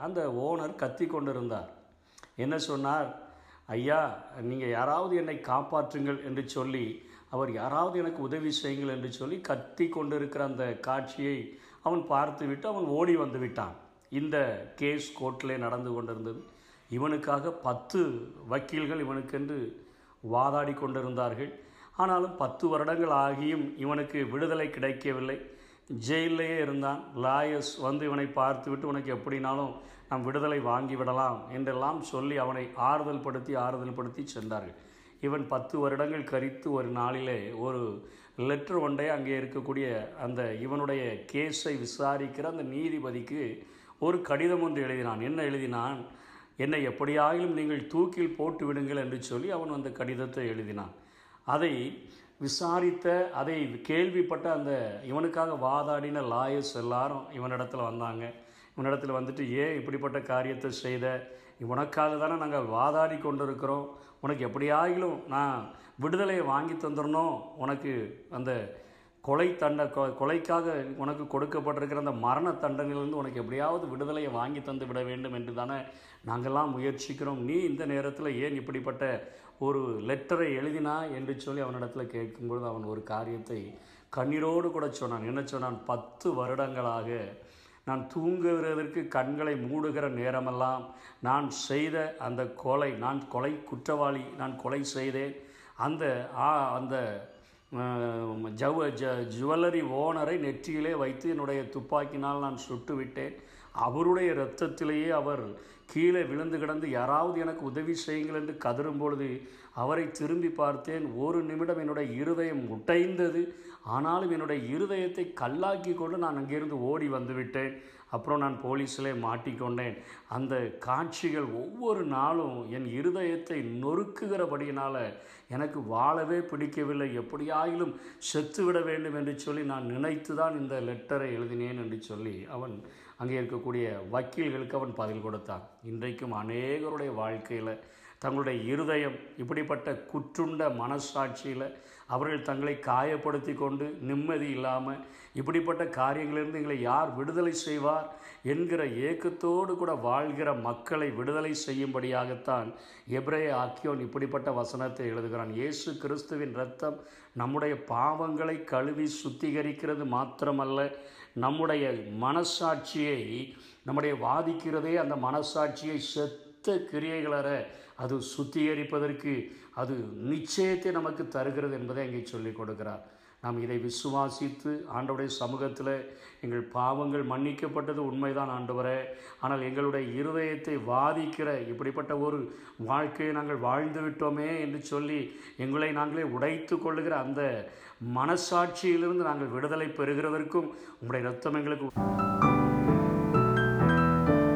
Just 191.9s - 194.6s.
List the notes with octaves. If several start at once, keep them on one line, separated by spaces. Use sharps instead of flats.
A1 G2 G3
E6
E1 D2 D3 G3 B3 D6
G1 G2 E3 A3
B1 B2 A3 E6
G6
E2 E3 B3 E4 E6
G6
E6
G1 G2 D3 A3 D5